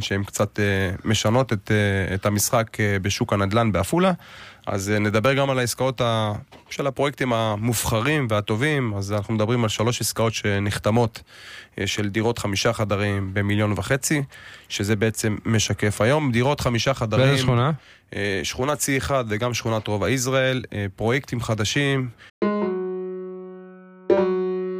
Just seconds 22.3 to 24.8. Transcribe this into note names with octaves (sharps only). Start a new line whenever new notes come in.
G#3
F#3
G3
F#3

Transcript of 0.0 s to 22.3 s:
שהן קצת אה, משנות את, את המשחק בשוק הנדל"ן בעפולה. אז נדבר גם על העסקאות ה- של הפרויקטים המובחרים והטובים. אז אנחנו מדברים על שלוש עסקאות שנחתמות של דירות חמישה חדרים במיליון וחצי, שזה בעצם משקף היום. דירות חמישה חדרים. באיזה שכונה? אה, שכונת C1 וגם שכונת רובע ישראל, אה, פרויקטים חדשים,